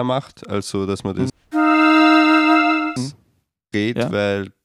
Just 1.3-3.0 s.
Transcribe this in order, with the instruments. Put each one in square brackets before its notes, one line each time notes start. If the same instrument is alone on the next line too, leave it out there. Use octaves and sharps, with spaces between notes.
[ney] D#4 [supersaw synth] F5 E6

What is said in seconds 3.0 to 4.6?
Mhm. dreht, Ja. weil